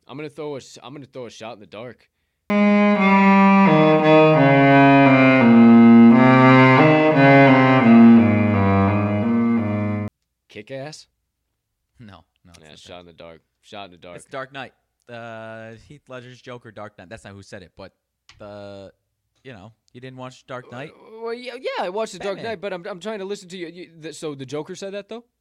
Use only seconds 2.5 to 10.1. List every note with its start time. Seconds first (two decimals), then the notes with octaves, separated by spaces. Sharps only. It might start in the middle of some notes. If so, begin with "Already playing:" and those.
Already playing: G#3
2.98 G3
3.67 D#3
4.02 D#3
4.36 C#3
5.06 C3
5.40 A#2
6.10 C3
6.79 D#3
7.14 C#3
7.48 C3
7.83 A#2
8.19 G#2
8.53 G2
8.87 G#2
9.22 A#2
9.57 G#2